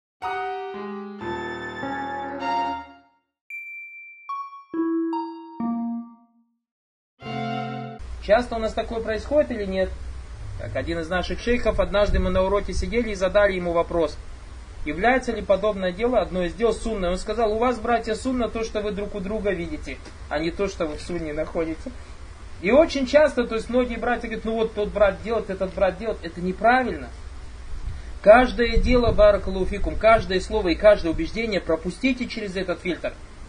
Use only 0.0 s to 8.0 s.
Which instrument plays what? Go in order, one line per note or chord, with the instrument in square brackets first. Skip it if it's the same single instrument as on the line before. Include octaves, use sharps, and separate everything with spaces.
[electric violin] G4 [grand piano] F#5 A#5 D#6
[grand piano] G#3
[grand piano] D#1 A#2 A5 [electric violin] A6
[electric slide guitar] C#4
[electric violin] F5 A#5
[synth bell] D7
C#6
E4
A#5
A#3
[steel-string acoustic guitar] C3 A3 [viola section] C4 F5 F#5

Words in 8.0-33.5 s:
Часто у нас такое происходит или нет? Как один из наших шейхов, однажды мы на уроке сидели и задали ему вопрос. Является ли подобное дело одно из дел сунной? Он сказал, у вас, братья, сунна то, что вы друг у друга видите, а не то, что вы в сунне находите. И очень часто, то есть многие братья говорят, ну вот тот брат делает, этот брат делает. Это неправильно. Каждое дело, баракалуфикум, каждое слово и каждое убеждение пропустите через этот фильтр.